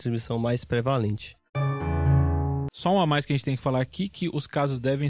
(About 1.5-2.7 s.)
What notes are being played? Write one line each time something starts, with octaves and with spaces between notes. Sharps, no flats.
C#3 D5
E2
C#3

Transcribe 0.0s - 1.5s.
de transmissão mais prevalente.